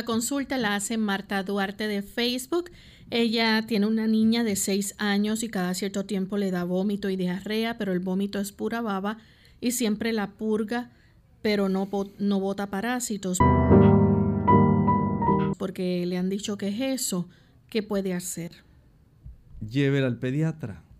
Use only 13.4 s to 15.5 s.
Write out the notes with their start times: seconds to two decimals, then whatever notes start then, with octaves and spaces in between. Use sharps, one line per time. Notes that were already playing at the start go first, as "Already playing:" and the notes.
Already playing: E2 C3 G3 B5
13.69 G#2 D#3 G3 A#3
14.48 G#2 D#3 G3 A#3 B5
14.87 B5
15.22 A#5
15.27 D#3 G3 B5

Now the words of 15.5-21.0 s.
porque le han dicho que es eso. ¿Qué puede hacer? Llévela al pediatra.